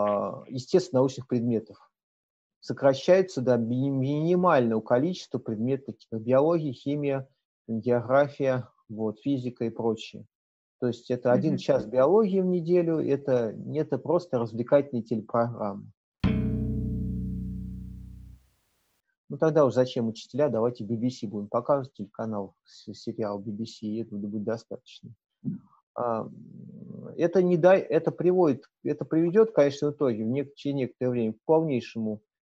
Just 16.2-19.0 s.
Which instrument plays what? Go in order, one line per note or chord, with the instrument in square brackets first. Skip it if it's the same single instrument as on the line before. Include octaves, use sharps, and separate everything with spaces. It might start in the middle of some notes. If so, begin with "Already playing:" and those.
[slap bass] B1 F#2 G#3 A3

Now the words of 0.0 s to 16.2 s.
естественно-научных предметов. Сокращается до минимального количества предметов, как биология, химия, география, вот, физика и прочее. То есть это один mm-hmm. час биологии в неделю, это, это просто развлекательные телепрограммы.